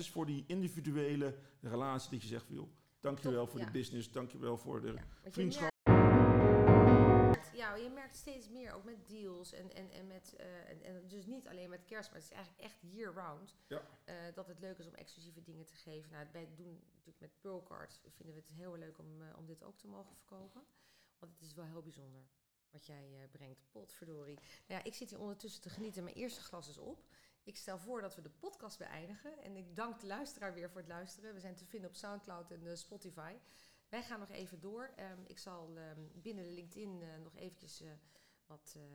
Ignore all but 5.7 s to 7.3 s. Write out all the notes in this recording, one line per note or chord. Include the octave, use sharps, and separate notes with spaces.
A#1 G#2 F#3 A#3
B3
G#3
A#1 G#2 F#3 A#3
B3
F#4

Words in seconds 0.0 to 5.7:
is voor die individuele relatie dat je zegt, joh, dankjewel Top, voor ja. de business, dankjewel voor de... Ja, want je vriendschap.